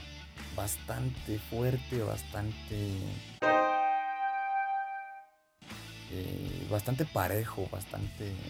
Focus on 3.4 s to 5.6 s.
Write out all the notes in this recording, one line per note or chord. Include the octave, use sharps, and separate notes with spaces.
D#4 C5 G5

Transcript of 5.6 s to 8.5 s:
eh, bastante parejo, bastante